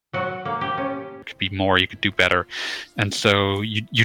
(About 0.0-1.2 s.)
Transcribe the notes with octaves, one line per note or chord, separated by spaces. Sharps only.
F#3 F#4
A#3
G4
C#4